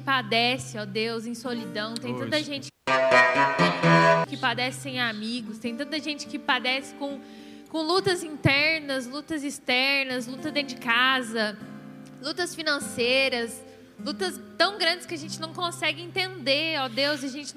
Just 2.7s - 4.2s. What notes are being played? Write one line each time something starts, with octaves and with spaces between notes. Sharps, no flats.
C3
B2
C#3
F2 F3
E2 E3